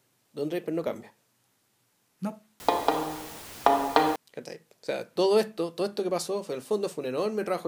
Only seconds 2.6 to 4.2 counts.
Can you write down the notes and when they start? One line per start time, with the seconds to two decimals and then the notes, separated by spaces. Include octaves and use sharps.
2.68 F3
2.88 D#3
3.66 C#3
3.96 D#3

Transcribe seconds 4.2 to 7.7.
O sea, todo esto, todo esto que pasó, fue, en el fondo fue un enorme trabajo